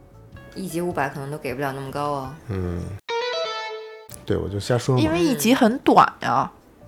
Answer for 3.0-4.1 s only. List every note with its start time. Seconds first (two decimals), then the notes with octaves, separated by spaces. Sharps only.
3.10 A#4
3.22 B4
3.34 E5
3.45 A4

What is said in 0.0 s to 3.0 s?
一集五百可能都给不了那么高哦。嗯，